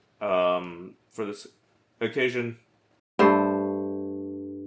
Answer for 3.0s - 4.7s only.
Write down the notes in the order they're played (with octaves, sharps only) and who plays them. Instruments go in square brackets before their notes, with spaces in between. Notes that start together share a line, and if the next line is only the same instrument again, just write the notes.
[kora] G2 A3 C5